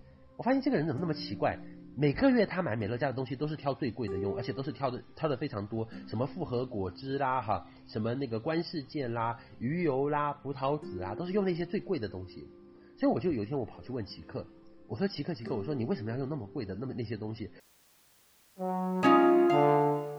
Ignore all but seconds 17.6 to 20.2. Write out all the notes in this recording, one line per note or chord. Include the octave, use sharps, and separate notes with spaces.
F#3
G#3 C#4 D#4 F4
D3 F5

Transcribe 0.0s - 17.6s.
我发现这个人怎么那么奇怪？每个月他买美乐家的东西都是挑最贵的用，而且都是挑的挑的非常多，什么复合果汁啦，哈，什么那个观世界啦、鱼油啦、葡萄籽啊，都是用那些最贵的东西。所以我就有一天我跑去问奇克，我说奇克奇克，我说你为什么要用那么贵的那么那些东西？